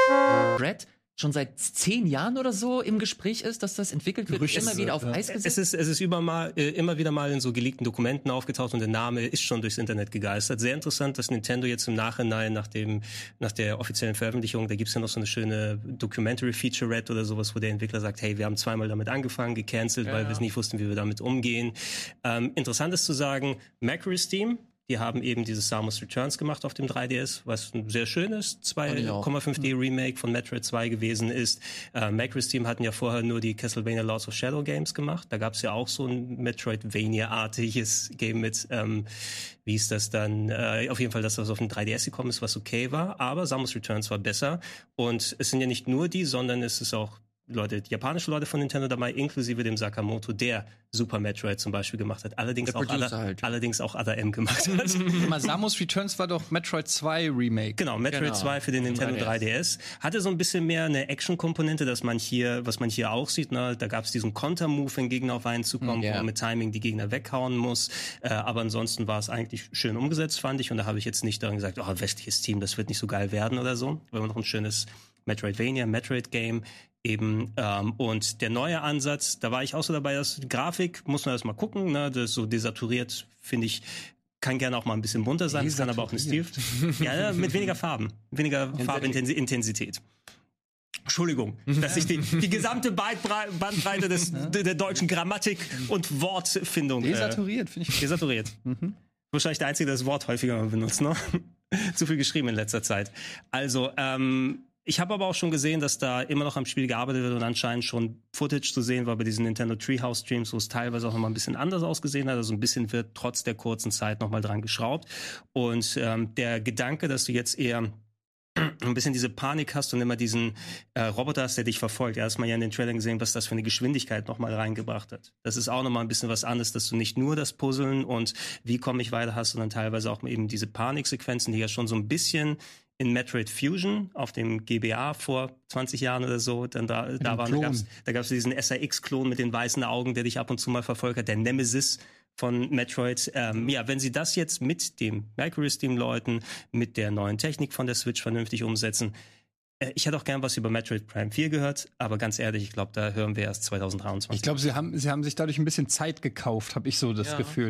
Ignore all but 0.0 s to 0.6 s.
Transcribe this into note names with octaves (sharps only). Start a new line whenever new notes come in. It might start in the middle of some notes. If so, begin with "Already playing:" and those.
Already playing: C5
C#4
A#2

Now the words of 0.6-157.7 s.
Dread schon seit zehn Jahren oder so im Gespräch ist, dass das entwickelt wird, Gerüchte, immer wieder auf ja. Eis gesetzt. Es ist, es ist über mal, äh, immer wieder mal in so geleakten Dokumenten aufgetaucht und der Name ist schon durchs Internet gegeistert. Sehr interessant, dass Nintendo jetzt im Nachhinein, nach dem, nach der offiziellen Veröffentlichung, da gibt's ja noch so eine schöne Documentary Featurette oder sowas, wo der Entwickler sagt, hey, wir haben zweimal damit angefangen, gecancelt, weil wir es nicht wussten, wie wir damit umgehen. Ähm, interessant ist zu sagen, Macri Steam, die haben eben dieses Samus Returns gemacht auf dem 3DS, was ein sehr schönes Fand ich auch. 2,5D Remake von Metroid 2 gewesen ist. Äh, Macris Team hatten ja vorher nur die Castlevania Lords of Shadow Games gemacht. Da gab es ja auch so ein Metroidvania-artiges Game mit, ähm, wie ist das dann? Äh, auf jeden Fall, dass das auf dem 3DS gekommen ist, was okay war. Aber Samus Returns war besser. Und es sind ja nicht nur die, sondern es ist auch Leute, japanische Leute von Nintendo dabei, inklusive dem Sakamoto, der Super Metroid zum Beispiel gemacht hat. Allerdings, Der auch, Producer Ada, halt. allerdings auch Ada M gemacht hat. Mal Samus Returns war doch Metroid 2 Remake. Genau, Metroid Genau. 2 für den Nintendo 3DS. Hatte so ein bisschen mehr eine Action-Komponente, dass man hier, was man hier auch sieht, ne, da gab es diesen Konter-Move, wenn Gegner auf einen zukommen, Ja. wo man mit Timing die Gegner weghauen muss. Äh, aber ansonsten war es eigentlich schön umgesetzt, fand ich. Und da habe ich jetzt nicht daran gesagt, oh, westliches Team, das wird nicht so geil werden oder so. Wir haben noch ein schönes Metroidvania, Metroid-Game eben. Ähm, und der neue Ansatz, da war ich auch so dabei, dass die Grafik, muss man erst mal gucken, ne, das ist so desaturiert, finde ich, kann gerne auch mal ein bisschen bunter sein, kann aber auch eine Stil. Ja, mit weniger Farben, weniger Farbintensität. Entschuldigung, dass ich die, die gesamte Bandbrei- Bandbreite des, der deutschen Grammatik und Wortfindung äh, Desaturiert, finde ich. desaturiert. Wahrscheinlich der Einzige, der das Wort häufiger benutzt, ne? Zu viel geschrieben in letzter Zeit. Also, ähm, ich habe aber auch schon gesehen, dass da immer noch am Spiel gearbeitet wird und anscheinend schon Footage zu sehen war bei diesen Nintendo Treehouse Streams, wo es teilweise auch noch mal ein bisschen anders ausgesehen hat. Also ein bisschen wird trotz der kurzen Zeit noch mal dran geschraubt. Und ähm, der Gedanke, dass du jetzt eher ein bisschen diese Panik hast und immer diesen äh, Roboter hast, der dich verfolgt. Ja, hast man ja in den Trailern gesehen, was das für eine Geschwindigkeit nochmal reingebracht hat. Das ist auch nochmal ein bisschen was anderes, dass du nicht nur das Puzzeln und wie komme ich weiter hast, sondern teilweise auch eben diese Paniksequenzen, die ja schon so ein bisschen in Metroid Fusion auf dem GBA vor 20 Jahren oder so, dann da, da waren, da gab's, da gab's diesen SRX-Klon mit den weißen Augen, der dich ab und zu mal verfolgt hat, der Nemesis von Metroid. Ähm, ja, wenn sie das jetzt mit dem Mercury Steam Leuten, mit der neuen Technik von der Switch vernünftig umsetzen, ich hätte auch gern was über Metroid Prime 4 gehört, aber ganz ehrlich, ich glaube, da hören wir erst 2023. Ich glaube, sie haben, sie haben sich dadurch ein bisschen Zeit gekauft, habe ich so das Gefühl.